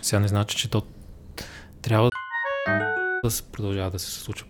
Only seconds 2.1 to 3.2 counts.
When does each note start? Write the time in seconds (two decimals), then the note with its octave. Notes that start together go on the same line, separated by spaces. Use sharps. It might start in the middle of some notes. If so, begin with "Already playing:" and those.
2.12 C6 F#6
2.32 A#5
2.45 C#5
2.66 G#2 G3 D#4 E5
2.80 A4 F#5
2.97 F#4